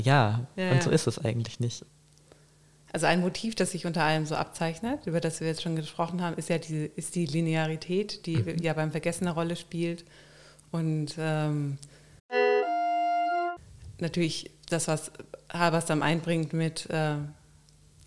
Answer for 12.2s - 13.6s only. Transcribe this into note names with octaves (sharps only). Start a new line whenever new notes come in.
B3 G#4
D#4 F5
F4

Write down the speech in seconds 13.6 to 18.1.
natürlich das, was Haberstam einbringt mit, äh,